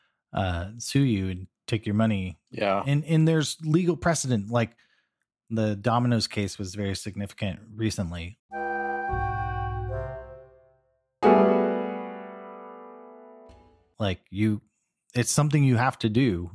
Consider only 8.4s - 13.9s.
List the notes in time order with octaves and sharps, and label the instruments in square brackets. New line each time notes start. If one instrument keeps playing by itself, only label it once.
[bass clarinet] C#2 [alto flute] G5
[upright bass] B1 G#2 [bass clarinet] F#4
[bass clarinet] C3 [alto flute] C5
[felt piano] G3 A3 B3 F#4 G#4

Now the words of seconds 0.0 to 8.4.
uh, sue you and take your money. Yeah, and and there's legal precedent. Like the Domino's case was very significant recently.